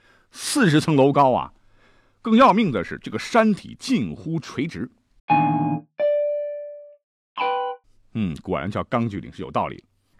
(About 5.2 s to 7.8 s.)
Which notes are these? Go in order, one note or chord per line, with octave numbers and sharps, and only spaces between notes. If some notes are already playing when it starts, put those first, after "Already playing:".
E2 A#2 D3 D#3 G#5
D5
B4 G5 A5 B5 C6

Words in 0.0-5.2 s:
四十层楼高啊！更要命的是，这个山体近乎垂直。